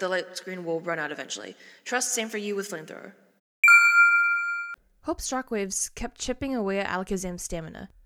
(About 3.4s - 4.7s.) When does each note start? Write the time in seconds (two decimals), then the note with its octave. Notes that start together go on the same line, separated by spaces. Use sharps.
3.64 F6 D7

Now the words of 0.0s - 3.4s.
The light screen will run out eventually. Trust, same for you with flamethrower.